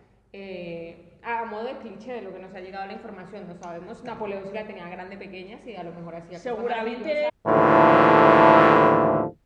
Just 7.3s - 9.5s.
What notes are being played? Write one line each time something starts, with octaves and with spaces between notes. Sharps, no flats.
D#2 A2 D3 E3 F3